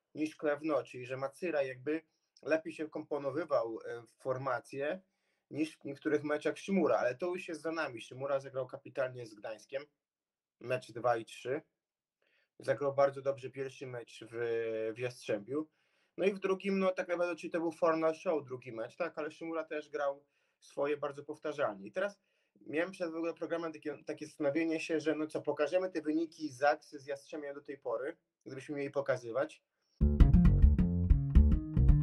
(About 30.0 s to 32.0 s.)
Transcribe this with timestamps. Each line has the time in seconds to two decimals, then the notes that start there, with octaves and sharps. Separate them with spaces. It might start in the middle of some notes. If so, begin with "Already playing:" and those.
30.01 D2
30.20 C#3
30.34 F3
30.45 F#1
30.62 D2
30.79 F2
31.10 C#3
31.35 D2
31.52 D#3
31.77 C2
31.89 D3